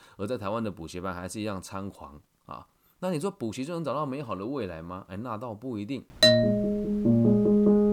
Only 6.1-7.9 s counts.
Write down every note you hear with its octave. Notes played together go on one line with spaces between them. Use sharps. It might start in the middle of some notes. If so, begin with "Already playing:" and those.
A#2 D#5
G#3
G#3
G#3
A#2
G#3
G#3
G#3